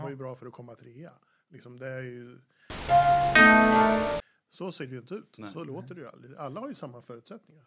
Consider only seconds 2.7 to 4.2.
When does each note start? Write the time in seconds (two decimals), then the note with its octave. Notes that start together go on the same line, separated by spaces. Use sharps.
2.89 C#3 F4
3.35 A3 B3 D#4
3.72 D4 A4 A#4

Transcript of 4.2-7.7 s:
så ser det ju inte ut. Nej. så låter det ju aldrig. Alla har ju samma förutsättningar.